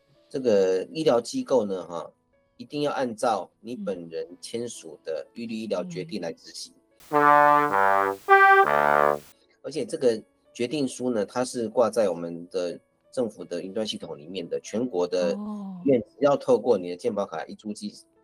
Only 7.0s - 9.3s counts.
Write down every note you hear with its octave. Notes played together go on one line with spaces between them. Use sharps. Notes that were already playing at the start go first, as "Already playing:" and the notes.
D3
G2
G4
D2